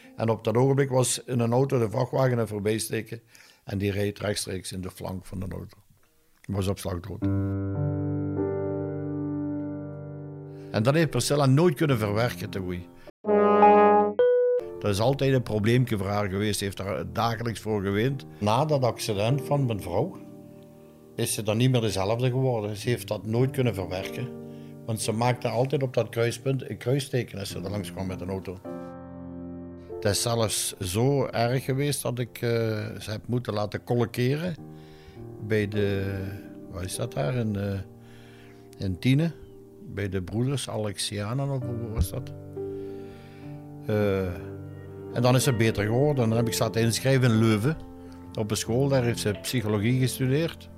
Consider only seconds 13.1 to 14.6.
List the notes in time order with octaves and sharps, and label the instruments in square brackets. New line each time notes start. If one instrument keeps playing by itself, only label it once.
[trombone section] G2 G#3
[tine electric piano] G#5
B4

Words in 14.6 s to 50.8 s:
Dat is altijd een probleempje voor haar geweest. Ze heeft daar dagelijks voor gewend. Na dat accident van mijn vrouw is ze dan niet meer dezelfde geworden. Ze heeft dat nooit kunnen verwerken. Want ze maakte altijd op dat kruispunt een kruisteken als ze er langs kwam met een auto. Het is zelfs zo erg geweest dat ik uh, ze heb moeten laten colloceren bij de, wat is dat daar, in, uh, in Tiene. Bij de broeders Alexianen of hoe was dat? Uh, en dan is ze beter geworden. Dan heb ik zat inschrijven in Leuven. Op een school, daar heeft ze psychologie gestudeerd.